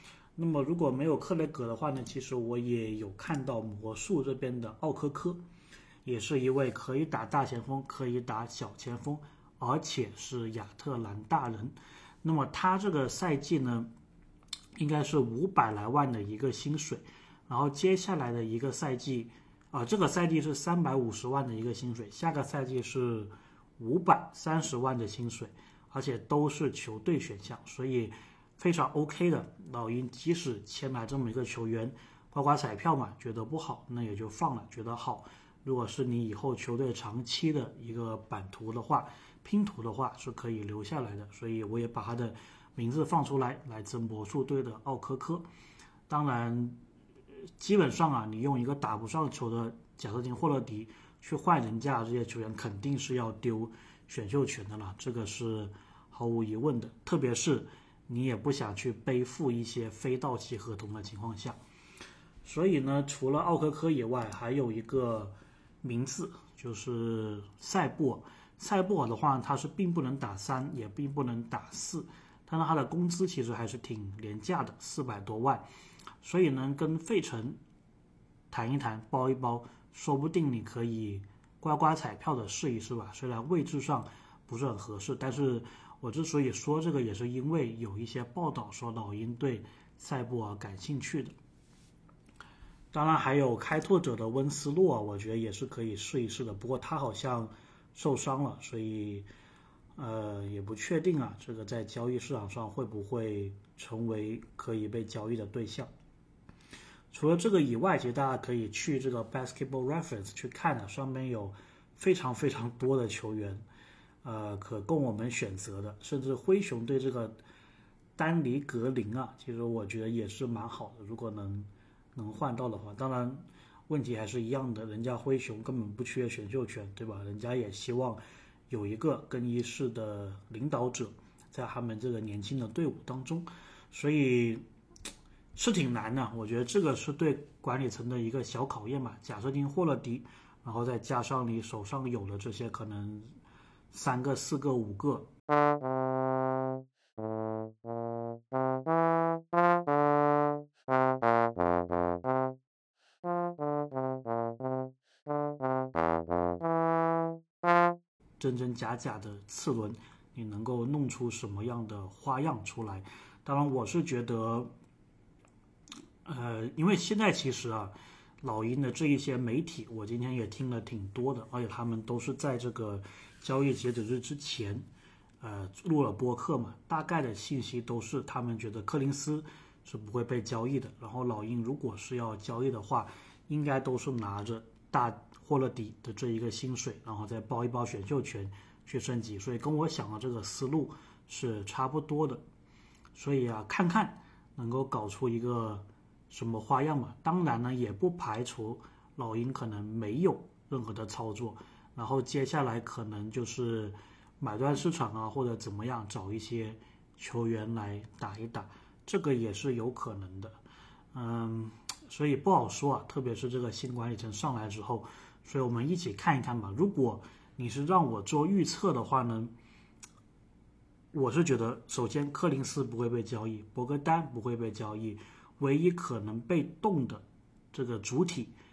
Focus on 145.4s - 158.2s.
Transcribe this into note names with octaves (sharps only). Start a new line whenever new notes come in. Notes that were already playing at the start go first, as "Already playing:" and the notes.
D3
C3
A2
A#2
C3
E3
F3
D3
C3
A#2
F2
F2
C3
F3
D3
C3
A#2
C3
D3
C3
E2
F2
E3
F3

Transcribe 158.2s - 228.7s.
真真假假的次轮，你能够弄出什么样的花样出来？当然，我是觉得，呃，因为现在其实啊，老鹰的这一些媒体，我今天也听了挺多的，而且他们都是在这个交易截止日之前。呃，录了播客嘛，大概的信息都是他们觉得柯林斯是不会被交易的。然后老鹰如果是要交易的话，应该都是拿着大霍勒迪的这一个薪水，然后再包一包选秀权去升级。所以跟我想的这个思路是差不多的。所以啊，看看能够搞出一个什么花样嘛。当然呢，也不排除老鹰可能没有任何的操作，然后接下来可能就是。买断市场啊，或者怎么样，找一些球员来打一打，这个也是有可能的。嗯，所以不好说啊，特别是这个新管理层上来之后，所以我们一起看一看吧。如果你是让我做预测的话呢，我是觉得，首先柯林斯不会被交易，博格丹不会被交易，唯一可能被动的这个主体